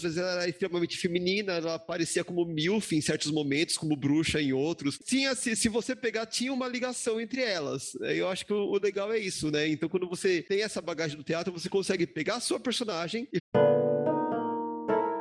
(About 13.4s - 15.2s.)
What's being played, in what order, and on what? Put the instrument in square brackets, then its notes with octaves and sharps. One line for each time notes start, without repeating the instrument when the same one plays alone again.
[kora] A#2 D3 B3
D#4
A#3
E4 A4 A#4 C#5